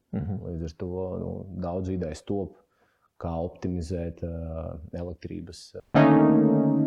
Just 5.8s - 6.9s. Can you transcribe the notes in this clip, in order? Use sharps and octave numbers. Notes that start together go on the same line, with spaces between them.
D3 D#3 A3 A#3 C#4 D#4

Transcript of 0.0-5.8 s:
Mm -hmm. Līdz ar to nu, daudz idejas top, kā optimizēt uh, elektrības